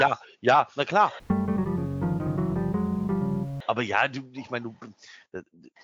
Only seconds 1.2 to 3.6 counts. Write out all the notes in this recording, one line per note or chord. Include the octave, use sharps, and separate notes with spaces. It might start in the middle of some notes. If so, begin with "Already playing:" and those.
F#2 G3 A3
G3 A3
F#1 F#3
F3 G3
C#3
G1 D#3 F3
D#3 F3
C#3
E3 F#3
G1
F3 G3
F2 F#3 G#3
G1
F3 G3
C#3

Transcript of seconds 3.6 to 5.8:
Aber ja, du, ich meine, du, äh,